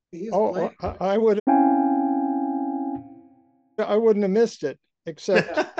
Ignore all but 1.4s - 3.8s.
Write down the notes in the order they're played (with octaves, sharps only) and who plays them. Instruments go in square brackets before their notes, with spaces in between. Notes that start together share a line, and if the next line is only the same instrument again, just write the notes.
[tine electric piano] C4 C#4 E4 F5 G5 G#5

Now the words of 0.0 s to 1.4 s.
Oh, I, I, would.